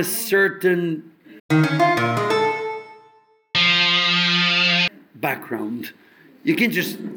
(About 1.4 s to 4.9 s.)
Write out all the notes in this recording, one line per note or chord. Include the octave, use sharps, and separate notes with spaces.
D#3
C#4
F4
A#2
G#3
A4
F3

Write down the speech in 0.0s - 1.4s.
a certain